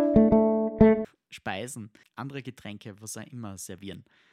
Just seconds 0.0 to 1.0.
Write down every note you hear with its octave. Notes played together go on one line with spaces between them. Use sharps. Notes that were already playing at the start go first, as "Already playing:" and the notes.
Already playing: D4 E4
A3
A3
A3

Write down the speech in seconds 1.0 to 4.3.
Speisen, andere Getränke, was auch immer servieren.